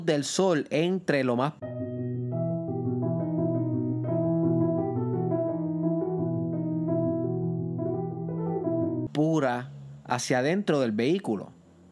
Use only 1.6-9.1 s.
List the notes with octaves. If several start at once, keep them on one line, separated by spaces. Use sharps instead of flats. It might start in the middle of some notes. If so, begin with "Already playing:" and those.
B2 D#5
B2
B2
B2
E3 E5
E3
B2 G4
B2
E3 E4
E3 D#4
B2 E4
B2 D#4
B2
B2
D#4
E3 E4
E3
B2 E4
B2 E4
B2 G4
B2 A4
E3 F#4
E3 E4
E3 D#4
E3
E3 E4
E3 F#4
B2 E4
B2
E3 D#4
E3
B2 E4
B2
E3 F#4
E3
B2
B2 E4
F#4
E3 G4
E3 G4
E3 B4
A4
E3 G4
F#4
B2 E4
B2 D#4